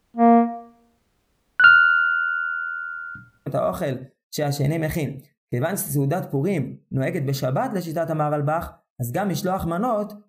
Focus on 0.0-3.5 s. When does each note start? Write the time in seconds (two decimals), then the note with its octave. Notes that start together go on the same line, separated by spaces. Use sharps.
0.17 A#3
1.60 F6 F#6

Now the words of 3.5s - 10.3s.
את האוכל שהשני מכין. כיוון שסעודת פורים נוהגת בשבת לשיטת המהרלבך, אז גם משלוח מנות